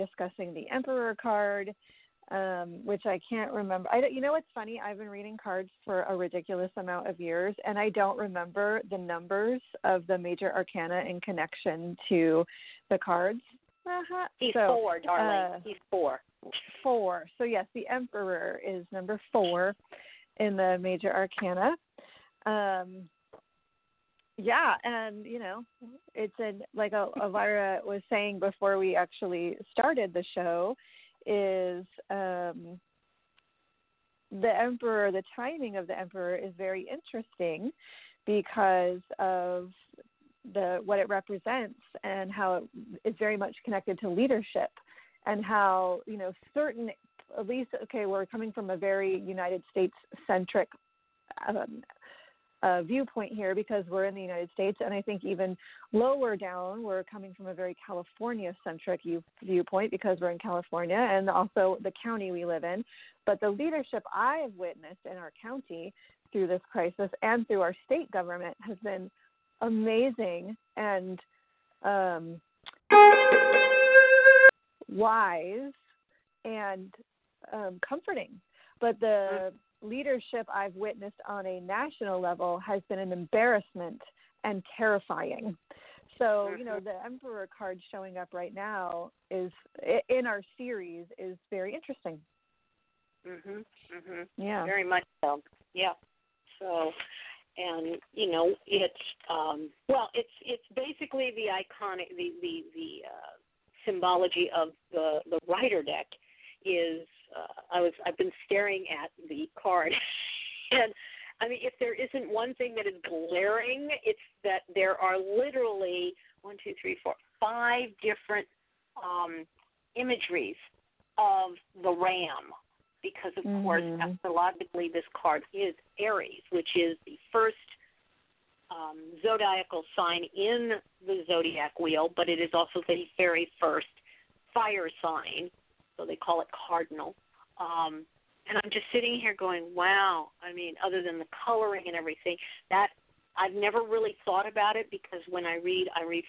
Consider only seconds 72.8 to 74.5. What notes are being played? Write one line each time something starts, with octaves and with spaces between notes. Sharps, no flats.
G#4
C5
C5
C5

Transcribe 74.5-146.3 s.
wise and um, comforting. But the leadership I've witnessed on a national level has been an embarrassment and terrifying. So, you know, mm-hmm. the Emperor card showing up right now is in our series is very interesting. Mhm. Mhm. Yeah. Very much so. Yeah. So, and you know, it's um well, it's it's basically the iconic the the the uh symbology of the the rider deck is uh, I was I've been staring at the card. And I mean, if there isn't one thing that is glaring, it's that there are literally one, two, three, four, five different um, imageries of the ram, because of mm-hmm. course, astrologically, this card is Aries, which is the first um, zodiacal sign in the zodiac wheel, but it is also the very first fire sign, so they call it cardinal. Um, and I'm just sitting here going, wow. I mean, other than the coloring and everything, that I've never really thought about it because when I read, I read